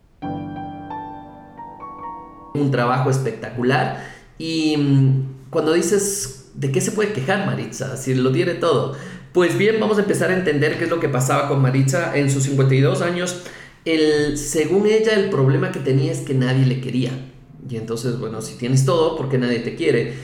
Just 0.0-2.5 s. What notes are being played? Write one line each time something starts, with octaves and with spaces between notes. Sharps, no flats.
G1 G2 E3 G5
G5
A5
A#5
C#6
C#6
A#5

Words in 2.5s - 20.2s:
un trabajo espectacular y mm, cuando dices, ¿de qué se puede quejar Maritza? Si lo tiene todo. Pues bien, vamos a empezar a entender qué es lo que pasaba con Maritza en sus 52 años. El, según ella, el problema que tenía es que nadie le quería. Y entonces, bueno, si tienes todo, porque nadie te quiere?